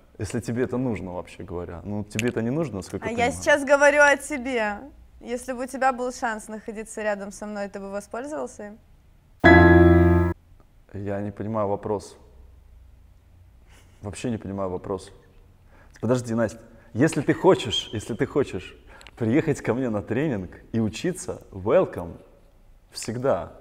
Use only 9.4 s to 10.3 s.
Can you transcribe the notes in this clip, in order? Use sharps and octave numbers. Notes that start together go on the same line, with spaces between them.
F2 E4 F4 E6 G#6 B6